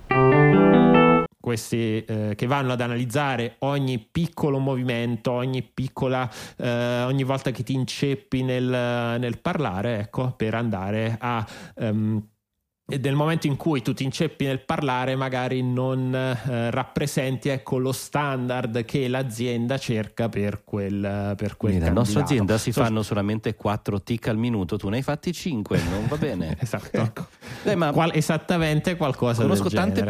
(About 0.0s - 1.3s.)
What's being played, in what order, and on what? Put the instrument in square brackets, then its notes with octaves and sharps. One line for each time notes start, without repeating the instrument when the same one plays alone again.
[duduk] C3 [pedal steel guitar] G4
[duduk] D3 [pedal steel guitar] D4
[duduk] E3 [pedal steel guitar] G3
[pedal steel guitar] B3
A4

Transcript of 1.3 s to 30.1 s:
Questi eh, che vanno ad analizzare ogni piccolo movimento, ogni piccola, eh, ogni volta che ti inceppi nel, nel parlare, ecco, per andare a ehm, e nel momento in cui tu ti inceppi nel parlare magari non eh, rappresenti ecco, lo standard che l'azienda cerca per quel, per quel nella nostra azienda si So- fanno solamente 4 tick al minuto, tu ne hai fatti 5, non va bene. esatto Eh, ma Qual- esattamente qualcosa conosco tante genere.